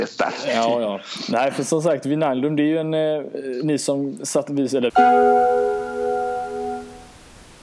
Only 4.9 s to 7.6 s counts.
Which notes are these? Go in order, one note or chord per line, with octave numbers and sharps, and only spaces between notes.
B3 G#4 B4 F#5 F6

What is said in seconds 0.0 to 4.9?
ett där. Ja, ja. Nej, för som sagt, Wijnaldum, det är ju en... Eh, ni som satt, eller